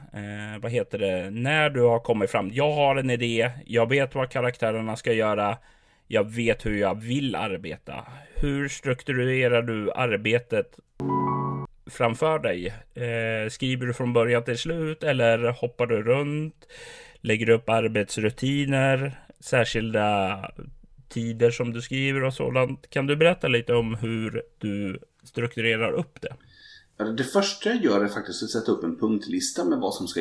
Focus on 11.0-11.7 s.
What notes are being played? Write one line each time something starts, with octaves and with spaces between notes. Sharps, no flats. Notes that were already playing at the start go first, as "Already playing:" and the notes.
Already playing: C#2 C#3 F#3 A3
B5
B5
C#6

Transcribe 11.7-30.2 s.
framför dig? Eh, skriver du från början till slut eller hoppar du runt? Lägger du upp arbetsrutiner, särskilda tider som du skriver och sådant. Kan du berätta lite om hur du strukturerar upp det? Det första jag gör är faktiskt att sätta upp en punktlista med vad som ska